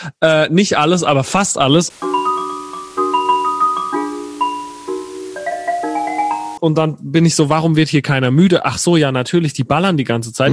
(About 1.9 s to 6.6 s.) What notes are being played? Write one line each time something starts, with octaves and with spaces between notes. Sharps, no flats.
D4 F#4 B4 D6
B5
D#6
D6
D6
D6
D4 F#4 A#4 D#6
B5
B5
D#6
D#6
D6
D4 F4 G#4
B5
D#4 F#4 A#4
D5
F5
D#5
F5
D#4 A#4
G#5
F#5
G#5
A#5